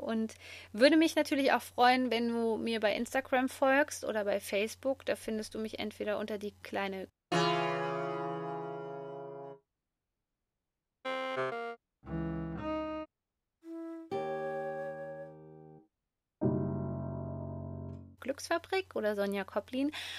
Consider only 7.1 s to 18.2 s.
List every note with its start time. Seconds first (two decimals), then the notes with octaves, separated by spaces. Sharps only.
7.32 C#3 E3 F4
11.05 C4
11.36 C3
11.52 A#3
12.04 C#2 E3
12.60 D#4
13.63 E4
14.11 D#2 G4 C#5
16.41 F#1 G3 D#4